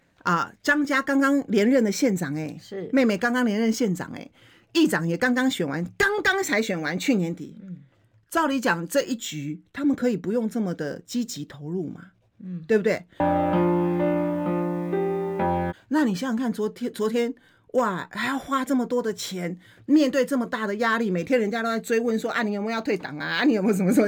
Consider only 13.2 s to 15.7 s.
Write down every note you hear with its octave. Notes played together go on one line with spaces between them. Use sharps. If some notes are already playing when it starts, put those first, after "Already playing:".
Already playing: F2 D4
F3
D4
F3
G4
F2